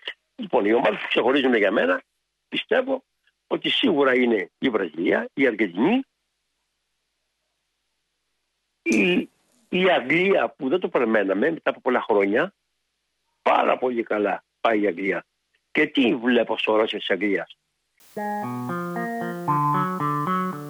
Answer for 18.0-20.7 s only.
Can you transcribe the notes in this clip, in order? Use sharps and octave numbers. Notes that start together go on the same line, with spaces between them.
G#3
B2
F3
A#3
F3
D3
F#3
D3
F#3
D3